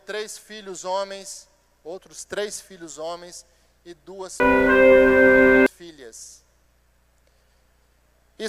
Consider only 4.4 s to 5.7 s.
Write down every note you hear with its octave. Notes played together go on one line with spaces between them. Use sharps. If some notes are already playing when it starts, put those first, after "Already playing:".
Already playing: C3 G3 B4
C5
C5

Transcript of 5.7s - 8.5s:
filhas. E,